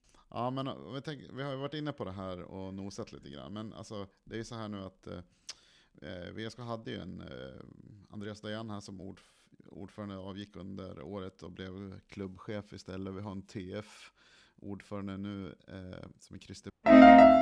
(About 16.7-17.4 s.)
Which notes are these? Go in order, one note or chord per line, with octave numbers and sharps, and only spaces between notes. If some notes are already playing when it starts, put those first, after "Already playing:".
A3 C4 D#4 E5
F5
E5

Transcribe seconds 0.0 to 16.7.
Ja, men eh, vi, tänk, vi har ju varit inne på det här och nosat lite grann. Men alltså, det är ju så här nu att eh, eh VSK hade ju en eh, Andreas Dajan här som ordf ordförande avgick under året och blev klubbchef istället. Vi har en TF ordförande nu eh, som är Christer